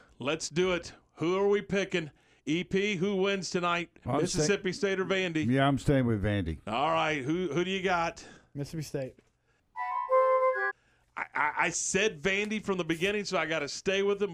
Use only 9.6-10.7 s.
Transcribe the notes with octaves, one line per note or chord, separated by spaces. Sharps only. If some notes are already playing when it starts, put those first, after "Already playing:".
F#5 A5 B5
C6
A4 C5
C5
G4 F#6 G#6